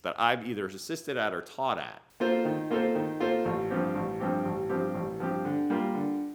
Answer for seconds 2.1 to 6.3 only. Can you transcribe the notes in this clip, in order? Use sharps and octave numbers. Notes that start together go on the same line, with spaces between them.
A#3 F4 A4 C5
D#3
A#3 F4 A4 C5
D#3
A#3 F4 A4 C5
A1
G2 F3 C4 G4
A1
G2 F3 C4 G4
A1
G2 F3 C4 G4
A1
G2 F3 C4 G4
D3
G3 A#3 F4
D3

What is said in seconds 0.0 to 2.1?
that I've either assisted at or taught at.